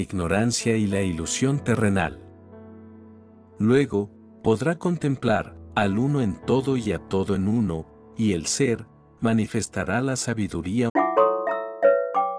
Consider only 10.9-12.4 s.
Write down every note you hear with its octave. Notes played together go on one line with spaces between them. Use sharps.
E4 F4 E5 F#5 G#5 D6
A4 C#5 A#5 C6 C#6 D#6
E5 A#5 E6
B4 C#5 E5
G5 D6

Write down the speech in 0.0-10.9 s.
ignorancia y la ilusión terrenal. Luego, podrá contemplar al uno en todo y a todo en uno, y el ser manifestará la sabiduría